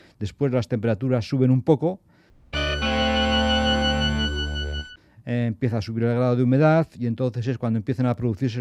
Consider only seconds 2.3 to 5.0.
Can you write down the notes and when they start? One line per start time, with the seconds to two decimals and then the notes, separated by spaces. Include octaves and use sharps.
2.53 D2 D5 D#5 F#6
2.82 A3 C4 E4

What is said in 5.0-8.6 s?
eh, empieza a subir el grado de humedad y entonces es cuando empiezan a producirse